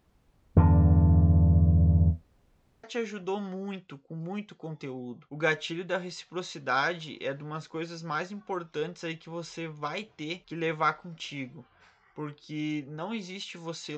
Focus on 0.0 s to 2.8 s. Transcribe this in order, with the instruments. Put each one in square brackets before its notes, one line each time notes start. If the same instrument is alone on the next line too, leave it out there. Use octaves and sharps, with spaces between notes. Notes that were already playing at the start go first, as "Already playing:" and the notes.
[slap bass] E2 G2 D3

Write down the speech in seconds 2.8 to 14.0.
te ajudou muito, com muito conteúdo. O gatilho da reciprocidade é de umas coisas mais importantes aí que você vai ter que levar contigo, porque não existe você